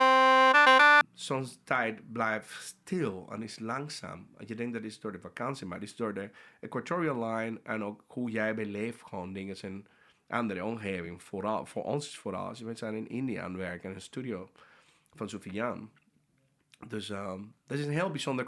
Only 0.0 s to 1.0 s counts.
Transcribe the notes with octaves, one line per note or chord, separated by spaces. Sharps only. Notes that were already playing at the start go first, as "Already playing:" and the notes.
Already playing: C4
D4
C4
D4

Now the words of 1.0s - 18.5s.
soms tijd blijft stil en is langzaam. Want je denkt dat is door de vakantie, maar het is door de equatorial line en ook hoe jij beleeft gewoon dingen zijn andere omgeving. Vooral, voor ons is vooral, we zijn in India aan het werken in een studio van Sofian. Dus ehm, dat is een heel bijzondere